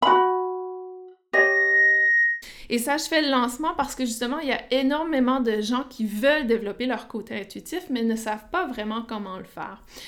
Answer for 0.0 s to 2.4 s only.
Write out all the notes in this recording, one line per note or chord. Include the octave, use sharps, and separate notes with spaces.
F#4 B5
G4 C#5 D#5 A#6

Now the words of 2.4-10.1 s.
Et ça, je fais le lancement parce que justement, il y a énormément de gens qui veulent développer leur côté intuitif, mais ne savent pas vraiment comment le faire.